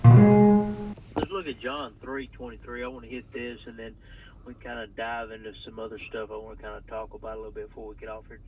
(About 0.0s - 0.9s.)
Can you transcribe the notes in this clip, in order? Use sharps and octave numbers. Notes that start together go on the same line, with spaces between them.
A#2
B2
G#3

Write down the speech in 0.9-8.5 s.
let's look at John three twenty three. I want to hit this, and then we kind of dive into some other stuff. I want to kind of talk about a little bit before we get off here